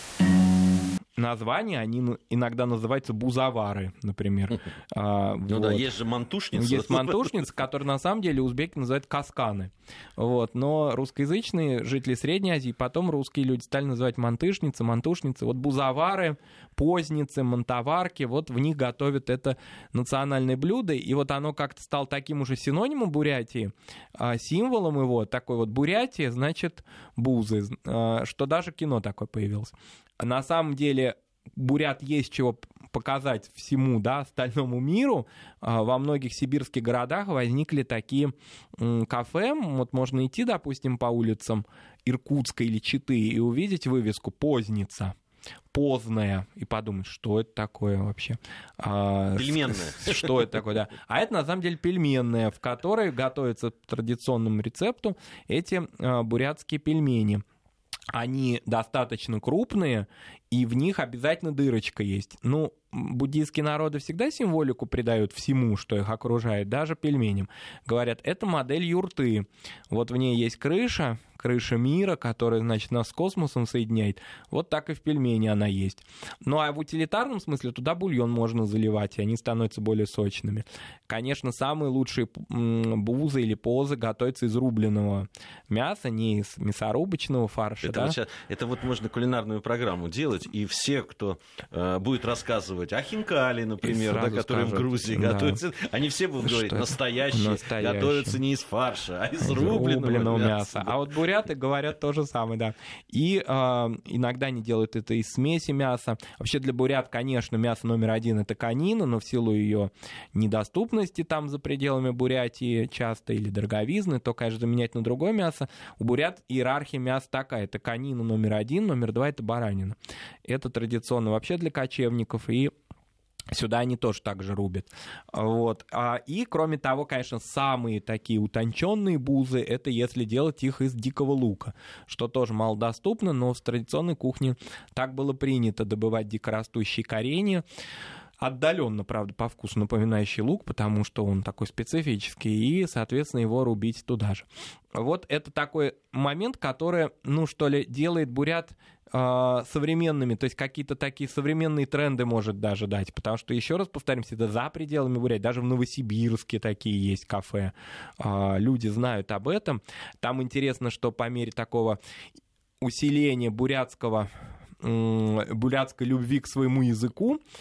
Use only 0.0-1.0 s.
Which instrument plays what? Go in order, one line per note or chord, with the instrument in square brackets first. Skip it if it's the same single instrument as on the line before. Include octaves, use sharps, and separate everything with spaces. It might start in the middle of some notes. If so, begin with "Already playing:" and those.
[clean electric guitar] F#2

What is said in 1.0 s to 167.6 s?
названия, они иногда называются бузовары, например. А, ну вот. да, есть же мантушница. Есть мантушница, которая на самом деле узбеки называют касканы. Вот. Но русскоязычные жители Средней Азии, потом русские люди стали называть мантышницы, мантушницы. Вот бузовары, позницы, мантоварки, вот в них готовят это национальное блюдо. И вот оно как-то стало таким уже синонимом Бурятии, а, символом его, такой вот Бурятия, значит, бузы, а, что даже кино такое появилось на самом деле бурят есть чего показать всему, да, остальному миру. А, во многих сибирских городах возникли такие кафе, вот можно идти, допустим, по улицам Иркутска или Читы и увидеть вывеску «Поздница» поздная и подумать, что это такое вообще. А, пельменная. Что это такое, да. А это на самом деле пельменная, в которой готовятся по традиционному рецепту эти а, бурятские пельмени они достаточно крупные, и в них обязательно дырочка есть. Ну, буддийские народы всегда символику придают всему, что их окружает, даже пельменям. Говорят, это модель юрты. Вот в ней есть крыша, крыша мира, которая, значит, нас с космосом соединяет. Вот так и в пельмени она есть. Ну а в утилитарном смысле туда бульон можно заливать, и они становятся более сочными. Конечно, самые лучшие бузы или позы готовятся из рубленого мяса, не из мясорубочного фарша. Это, да? вот, сейчас, это вот можно кулинарную программу делать, и все, кто э, будет рассказывать о хинкали, например, да, которые скажут, в Грузии да. готовятся, они все будут говорить, настоящие, настоящие готовятся не из фарша, а из, рубленого, мяса. мяса. А вот буряты говорят то же самое, да. И э, иногда они делают это из смеси мяса. Вообще для бурят, конечно, мясо номер один это конина, но в силу ее недоступности там за пределами Бурятии часто или дороговизны, то, конечно, заменять на другое мясо. У бурят иерархия мяса такая. Это конина номер один, номер два это баранина. Это традиционно вообще для кочевников и Сюда они тоже так же рубят. Вот. А, и, кроме того, конечно, самые такие утонченные бузы, это если делать их из дикого лука, что тоже малодоступно, но в традиционной кухне так было принято добывать дикорастущие коренья отдаленно, правда, по вкусу напоминающий лук, потому что он такой специфический, и, соответственно, его рубить туда же. Вот это такой момент, который, ну, что ли, делает бурят современными, то есть какие-то такие современные тренды может даже дать, потому что, еще раз повторимся, это за пределами Бурятии, даже в Новосибирске такие есть кафе, э, люди знают об этом. Там интересно, что по мере такого усиления бурятского бурятской любви к своему языку,